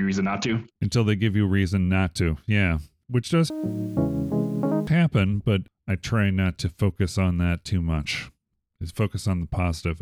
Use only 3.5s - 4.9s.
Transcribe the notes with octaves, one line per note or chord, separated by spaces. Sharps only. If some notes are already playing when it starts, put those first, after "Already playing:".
Already playing: D#4
A2 F#3
E2 C#3 E3 G#3 C#4
C3 E3 G#3
D#3 G#3 C#4
D#4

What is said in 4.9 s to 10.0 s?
happen, but I try not to focus on that too much. Is focus on the positive